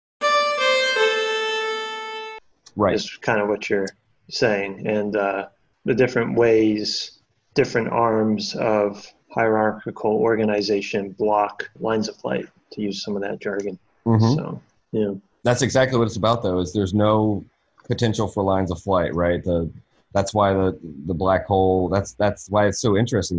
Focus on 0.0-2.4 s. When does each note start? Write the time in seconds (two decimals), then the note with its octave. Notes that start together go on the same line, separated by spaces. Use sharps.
0.21 D5
0.59 C5
0.97 A4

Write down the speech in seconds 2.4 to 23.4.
Right. Is kind of what you're saying, and uh, the different ways, different arms of hierarchical organization block lines of flight, to use some of that jargon. Mhm. So, yeah. That's exactly what it's about, though. Is there's no potential for lines of flight, right? The that's why the the black hole. That's that's why it's so interesting.